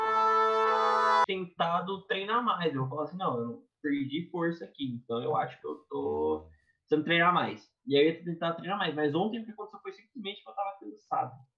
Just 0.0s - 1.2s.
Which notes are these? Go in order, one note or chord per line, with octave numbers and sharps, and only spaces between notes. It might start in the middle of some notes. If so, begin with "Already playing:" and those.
Already playing: A3 E4 A4
G#4 B4